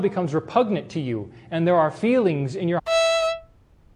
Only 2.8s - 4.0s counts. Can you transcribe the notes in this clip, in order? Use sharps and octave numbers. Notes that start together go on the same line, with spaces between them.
E5